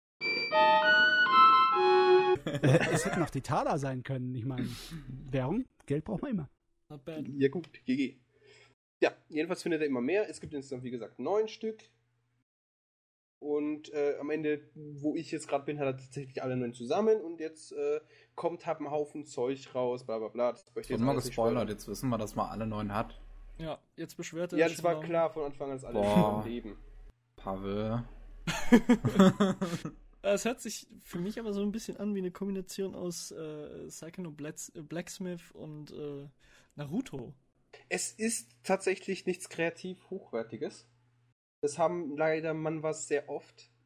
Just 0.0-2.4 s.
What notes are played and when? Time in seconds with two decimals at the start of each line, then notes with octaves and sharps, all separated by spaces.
0.22 D7
0.52 D#5 A5
0.85 F#6
1.29 C6 E6
1.75 F#4 G#5